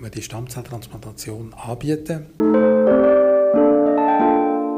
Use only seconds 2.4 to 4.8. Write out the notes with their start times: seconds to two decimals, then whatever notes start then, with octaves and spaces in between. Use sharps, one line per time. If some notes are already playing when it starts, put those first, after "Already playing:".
Already playing: A3 D#4 A4
2.54 C5
2.87 C4 G4 D5
3.04 D5
3.54 A#3 D4 A4
3.86 D#5
3.98 A5
4.08 G5
4.19 A#3 D4 F4 A4 G5